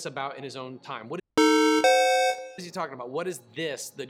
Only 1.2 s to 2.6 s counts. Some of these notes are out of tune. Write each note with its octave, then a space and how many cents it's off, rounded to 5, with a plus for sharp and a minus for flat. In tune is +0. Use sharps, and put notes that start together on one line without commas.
D#4 +0 A4 +15
C5 -10 F#5 +0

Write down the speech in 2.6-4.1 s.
is he talking about? What is this that